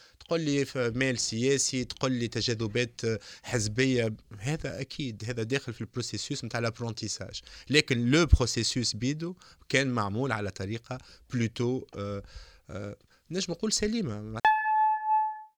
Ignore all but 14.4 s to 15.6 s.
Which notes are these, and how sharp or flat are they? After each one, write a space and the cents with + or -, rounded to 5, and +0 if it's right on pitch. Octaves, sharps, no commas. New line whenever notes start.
A5 -30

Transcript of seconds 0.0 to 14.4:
تقول لي في مال سياسي تقول لي تجاذبات حزبية هذا أكيد هذا داخل في البروسيسوس نتاع الابرونتيساج لكن لو بروسيسوس بيدو كان معمول على طريقة بلوتو آه نجم نقول سليمة.